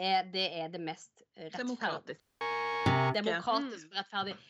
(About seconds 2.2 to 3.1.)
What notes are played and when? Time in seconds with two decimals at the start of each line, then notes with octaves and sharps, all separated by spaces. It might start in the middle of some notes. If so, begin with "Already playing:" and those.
2.41 A#4 G#5 C#6
2.86 C3